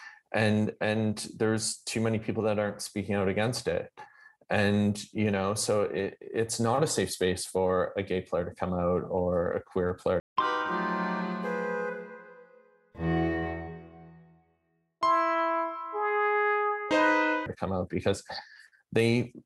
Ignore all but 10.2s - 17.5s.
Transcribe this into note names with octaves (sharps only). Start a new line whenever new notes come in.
D#4 F#4 G4 B4 C6 D6 F6
F3 F#3 A3 F4
G#4 B4 C5
E2 F#4
E4 C6
G#4
D#4 B4 C5 D#5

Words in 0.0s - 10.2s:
and and there's too many people that aren't speaking out against it. And you know, so it, it's not a safe space for a gay player to come out or a queer player